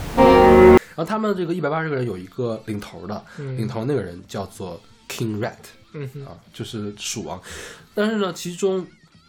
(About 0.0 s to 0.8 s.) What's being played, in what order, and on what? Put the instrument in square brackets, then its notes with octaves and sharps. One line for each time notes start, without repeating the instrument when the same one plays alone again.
[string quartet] D#2 D#3 F#3 A#3 C4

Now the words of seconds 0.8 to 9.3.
然后他们这个一百八十个人有一个领头的，嗯。领头那个人叫做 King Rat，嗯哼。啊，就是鼠王。但是呢，其中